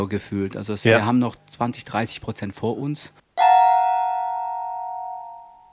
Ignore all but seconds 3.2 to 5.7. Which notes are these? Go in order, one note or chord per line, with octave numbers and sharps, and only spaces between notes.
F5 F#5 A5 A#5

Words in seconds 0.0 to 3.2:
So gefühlt. Also es, ja. wir haben noch 20, 30 Prozent vor uns.